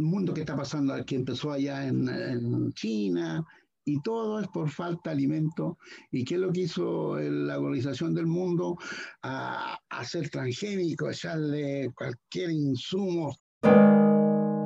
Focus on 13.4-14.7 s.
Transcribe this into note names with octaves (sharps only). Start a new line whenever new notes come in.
D#3 G#3 A#4 B4 D5 D#5